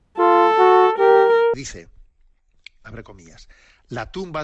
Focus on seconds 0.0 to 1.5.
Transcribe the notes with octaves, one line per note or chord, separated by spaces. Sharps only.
F4 A4
F#4
G4 A#4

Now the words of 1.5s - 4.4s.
dice, abre comillas, la tumba